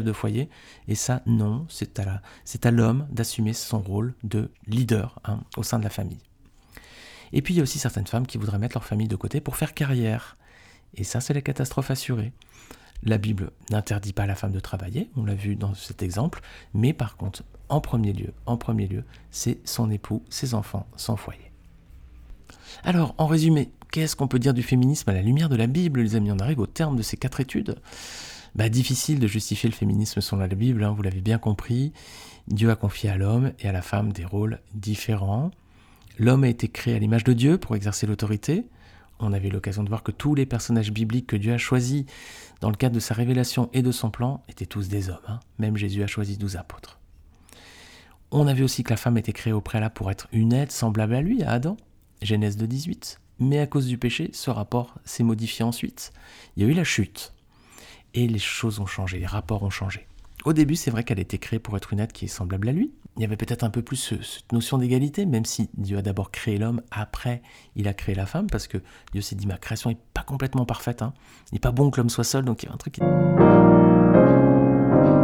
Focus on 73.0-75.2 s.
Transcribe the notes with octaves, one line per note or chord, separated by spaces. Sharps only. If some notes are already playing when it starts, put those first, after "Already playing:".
Already playing: G1 G2 F3 C#5 F5
A#1 A#2 G3 A#3 D#4
C2 A#2 G#3 C#4 C5 D#5
G1 G2 G3 C4 D#4